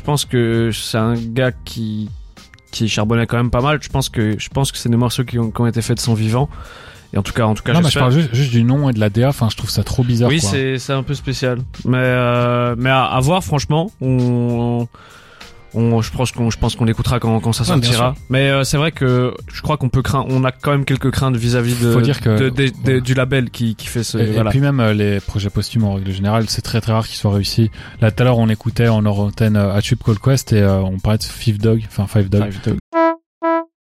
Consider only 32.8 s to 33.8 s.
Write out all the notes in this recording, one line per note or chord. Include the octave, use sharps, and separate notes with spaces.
E4
E4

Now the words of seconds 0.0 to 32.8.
Je pense que c'est un gars qui, qui charbonnait quand même pas mal. Je pense que, je pense que c'est des morceaux qui ont, qui ont été faits de son vivant. Et en tout cas, en tout cas, non mais je parle juste, juste du nom et de la DA enfin je trouve ça trop bizarre Oui, c'est, c'est un peu spécial. Mais, euh, mais à, à voir, franchement, on, on, je pense qu'on, je pense qu'on l'écoutera quand, quand ça Ouais, sortira. Mais euh, c'est vrai que je crois qu'on peut craindre, on a quand même quelques craintes vis-à-vis de, Faut dire que- de- de- de- voilà. du label qui, qui fait ce, et, et puis même euh, les projets posthumes en règle générale, c'est très très rare qu'ils soient réussis. Là tout à l'heure on écoutait en hors antenne euh, Atube Call Quest et euh, on parlait de Five Dog, enfin Five Dog, Five Dog.